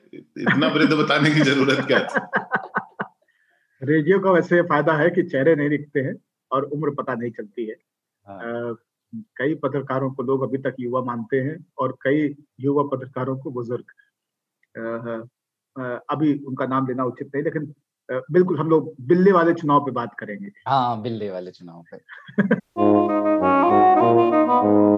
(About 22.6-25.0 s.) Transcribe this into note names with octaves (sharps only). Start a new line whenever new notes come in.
G#2 F4
F4
D#4
D#4
F#2 C#4
F4
G#2 F#4
D#4
A#2 F4
F4
D#4
B3
G#2